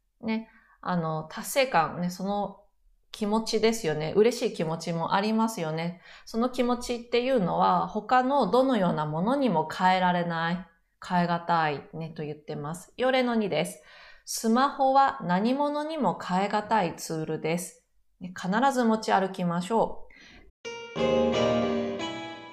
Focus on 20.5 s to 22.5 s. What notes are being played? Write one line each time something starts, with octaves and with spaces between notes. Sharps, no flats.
A#4
D#2 G#3 G#4 C5
A#2 G3 D#4 A#4 D#5 B5
G2
E4 G#5 B5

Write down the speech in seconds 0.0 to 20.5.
ね。あの、達成感ね、その気持ちですよね。嬉しい気持ちもありますよね。その気持ちっていうのは他のどのようなものにも変えられない、変え難いねと言ってます。よれの2です。スマホは何者にも変え難いツールです。必ず持ち歩きましょう。